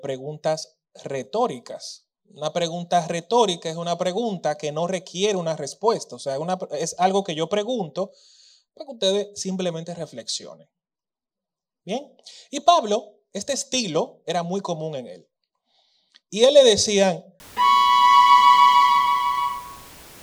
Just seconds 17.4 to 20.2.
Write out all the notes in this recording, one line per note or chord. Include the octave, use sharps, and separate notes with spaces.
B5 C#6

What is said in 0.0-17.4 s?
preguntas retóricas. Una pregunta retórica es una pregunta que no requiere una respuesta, o sea, es algo que yo pregunto para que ustedes simplemente reflexionen. Bien, y Pablo, este estilo era muy común en él. Y él le decían,